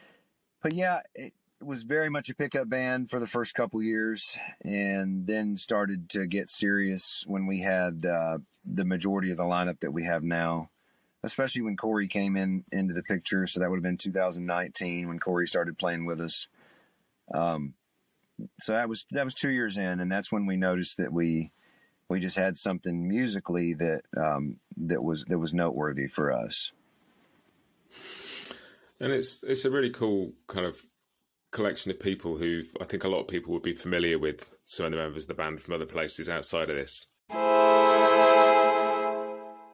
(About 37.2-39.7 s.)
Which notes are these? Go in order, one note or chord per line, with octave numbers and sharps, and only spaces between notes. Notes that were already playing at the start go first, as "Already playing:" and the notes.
A3 E4 G#4 C5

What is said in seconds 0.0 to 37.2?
but yeah, it was very much a pickup band for the first couple years, and then started to get serious when we had uh, the majority of the lineup that we have now. Especially when Corey came in into the picture, so that would have been 2019 when Corey started playing with us. Um, so that was that was two years in, and that's when we noticed that we we just had something musically that um, that was that was noteworthy for us. And it's it's a really cool kind of collection of people who I think a lot of people would be familiar with some of the members of the band from other places outside of this.